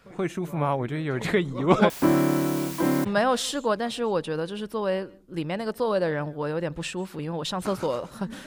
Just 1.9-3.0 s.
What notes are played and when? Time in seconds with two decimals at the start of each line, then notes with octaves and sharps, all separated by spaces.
2.02 D3 F#3 C4 E4
2.78 D3 F#3 C4 E4